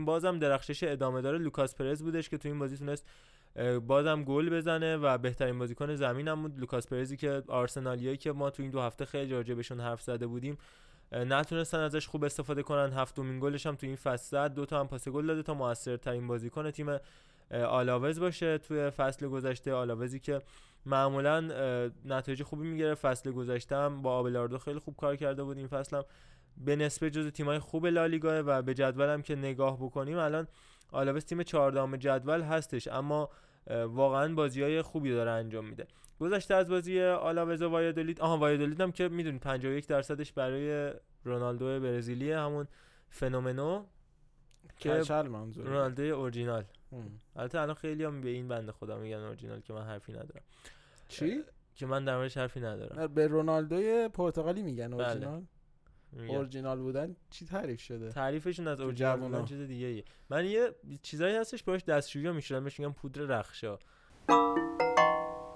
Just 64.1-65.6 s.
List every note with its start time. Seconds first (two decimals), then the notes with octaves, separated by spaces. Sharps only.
64.29 D4 A#4 F5 B5 D6 E6
64.56 E4
64.80 B4 F#5 A#5
64.97 D#5 F#5 G5 A#5 C6 C#6